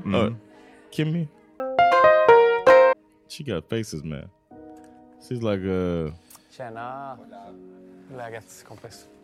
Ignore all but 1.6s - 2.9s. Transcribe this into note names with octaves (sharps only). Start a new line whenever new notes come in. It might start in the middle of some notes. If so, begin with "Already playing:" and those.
Already playing: C4
F5
F4 C5
D#5
F#3 A#4
C4 F4 A#4 C5